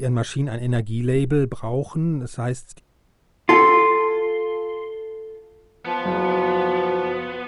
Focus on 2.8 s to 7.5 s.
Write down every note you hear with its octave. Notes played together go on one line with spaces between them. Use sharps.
F4 A4 C6
F3 B3 A5
F#1 F#4